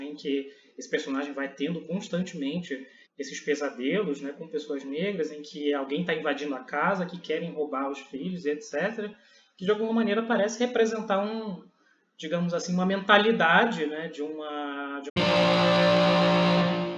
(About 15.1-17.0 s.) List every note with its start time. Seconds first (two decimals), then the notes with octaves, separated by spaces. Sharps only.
15.17 F3 D4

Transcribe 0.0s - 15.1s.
né, em que esse personagem vai tendo constantemente esses pesadelos né, com pessoas negras, em que alguém está invadindo a casa, que querem roubar os filhos, etc., que de alguma maneira parece representar um, digamos assim, uma mentalidade né, de, uma, de